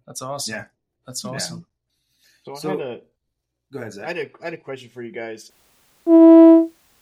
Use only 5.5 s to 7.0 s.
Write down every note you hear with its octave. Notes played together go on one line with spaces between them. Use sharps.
E4